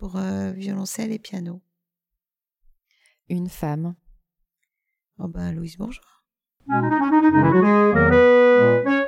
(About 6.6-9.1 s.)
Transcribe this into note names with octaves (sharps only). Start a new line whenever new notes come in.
B2 G#3 C#4
D#4
D#4
C#4
D#4
D#4
F#2 C#3 G#3 D#4
E3 E4
F#3 F#4
G#3 G#4
E2 D#3 F#3 A#3 A#4
B3 B4
A#2 G#3
C#4 C#5